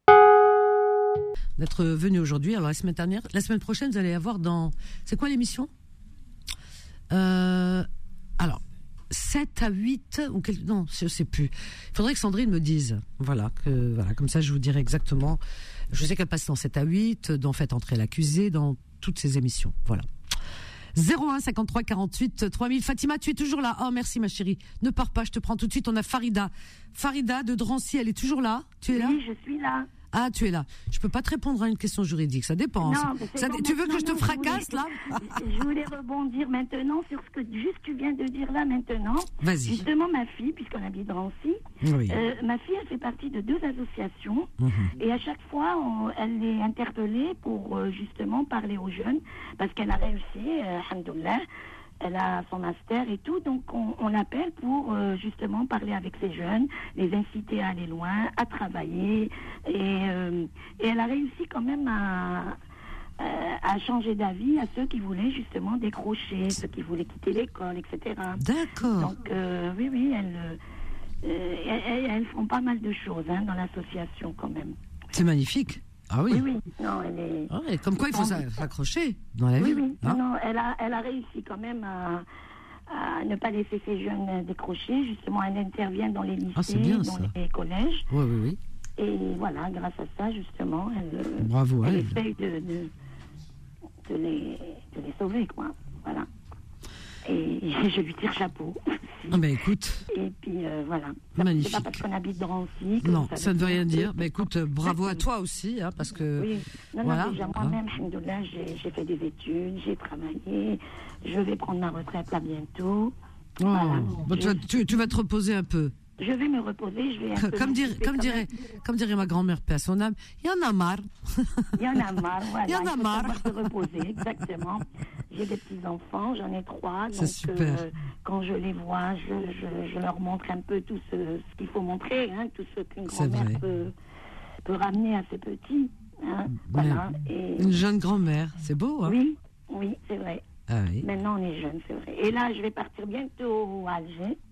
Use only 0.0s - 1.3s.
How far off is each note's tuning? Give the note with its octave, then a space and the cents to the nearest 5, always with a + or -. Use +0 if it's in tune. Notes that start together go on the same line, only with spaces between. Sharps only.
G#4 +0 F#5 +0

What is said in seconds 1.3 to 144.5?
d'être venue aujourd'hui. Alors la semaine dernière, la semaine prochaine, vous allez avoir dans, c'est quoi l'émission? Euh, alors, 7 à 8 ou quel... non, je sais plus. Il faudrait que Sandrine me dise. Voilà, que voilà, comme ça je vous dirai exactement. Je sais qu'elle passe dans 7 à 8, dans Faites entrer l'accusé, dans toutes ces émissions. Voilà. 01 53 48 3000. Fatima, tu es toujours là. Oh, merci ma chérie. Ne pars pas, je te prends tout de suite. On a Farida. Farida de Drancy, elle est toujours là? Tu es là? Oui, je suis là. Ah, tu es là. Je peux pas te répondre à une question juridique, ça dépend. Non, Ça- bon, tu veux que je te fracasse voulais- là Je voulais rebondir maintenant sur ce que juste tu viens de dire là maintenant. Vas-y. Justement, ma fille, puisqu'on habite Oui. euh, ma fille, elle fait partie de deux associations. Mhm. Et à chaque fois, on- elle est interpellée pour euh, justement parler aux jeunes, parce qu'elle a réussi, euh, alhamdoulilah, elle a son master et tout, donc on, on l'appelle pour euh, justement parler avec ces jeunes, les inciter à aller loin, à travailler, et, euh, et elle a réussi quand même à, euh, à changer d'avis à ceux qui voulaient justement décrocher, ceux qui voulaient quitter l'école, etc. D'accord. Donc euh, oui, oui, elles, elles, elles- elles font pas mal de choses hein, dans l'association quand même. C'est magnifique. Ah oui. Oui, oui. Non, elle est. Ah ouais, comme quoi il faut s'a- s'accrocher dans la Oui, vie. oui. hein. Non, non, elle a, elle a réussi quand même à, à ne pas laisser ces jeunes décrocher. Justement, elle intervient dans les lycées, Ah, bien, dans ça. les collèges. Oui, oui, oui. Et voilà, grâce à ça, justement, elle, Bravo elle. essaye de, de, de les, de les sauver, quoi. Voilà. Et je lui tire chapeau. Ah ben écoute, Et puis euh, voilà. Ça- Magnifique. C'est pas parce qu'on habite Drancy. que non, ça ne veut rien dire. Ben écoute, euh, bravo à toi aussi, hein, parce que Oui, non, voilà. non, déjà hein. moi-même, alhamdoulilah, j'ai j'ai fait des études, j'ai travaillé, je vais prendre ma retraite là bientôt. Oh, Voilà. bon, tu- tu vas te reposer un peu. Je vais me reposer, je vais un peu Comme, dire, comme, dirait, comme dirait ma grand-mère, paix à son âme, il y en a marre. Il y en a marre, voilà. Il y en a marre. se reposer, exactement. J'ai des petits-enfants, j'en ai trois. C'est Donc, super. euh, quand je les vois, je, je, je leur montre un peu tout ce, ce qu'il faut montrer, hein, tout ce qu'une grand-mère peut, peut ramener à ses petits. Hein, voilà. Et, Une jeune grand-mère, c'est beau, hein oui, oui, c'est vrai. Ah oui. Maintenant, on est jeunes, c'est vrai. Et là, je vais partir bientôt à Alger.